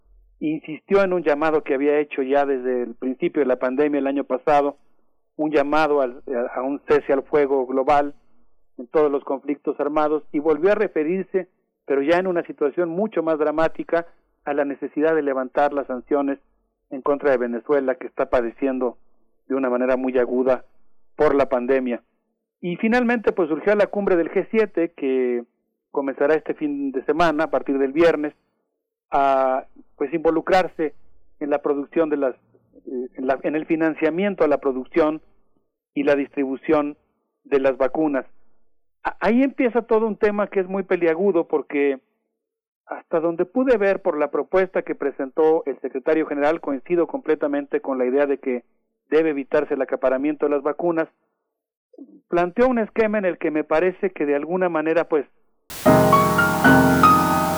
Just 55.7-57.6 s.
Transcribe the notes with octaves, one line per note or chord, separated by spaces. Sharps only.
F2 C3 D#3 G#3 D#4 D#5
C#6
F6
F2 C3 D#3 G#3 D#4 F#6
D#6